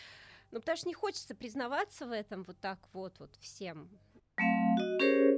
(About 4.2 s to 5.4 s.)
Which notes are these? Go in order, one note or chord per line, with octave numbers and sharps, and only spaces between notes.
F#3 A3 C4 F5
F#4 D#5
C#4 G4 G#4 A#4 C5 C#5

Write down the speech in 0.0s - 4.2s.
Ну, потому что не хочется признаваться в этом вот так вот, вот всем.